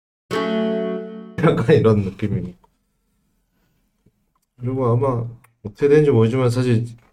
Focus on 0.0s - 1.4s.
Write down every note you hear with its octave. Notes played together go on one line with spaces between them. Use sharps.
F#3 A3 C#4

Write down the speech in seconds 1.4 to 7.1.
약간 이런 느낌이 그리고 아마 어떻게 되는지 모르지만 사실